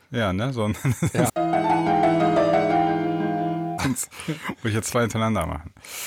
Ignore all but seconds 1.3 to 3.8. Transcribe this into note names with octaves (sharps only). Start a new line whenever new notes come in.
E3 D#5 F5
G#2 E5 F#5
A5
E3 F#5 G#5
G#2 F5 G5
E3 E5 F#5
G#2 D#5 F5
E3 D5 E5
G#2 E5 F#5
E3 F5 G5
G#2
E3
G#2
E3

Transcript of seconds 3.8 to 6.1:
Sonst muss ich jetzt zwei hintereinander machen.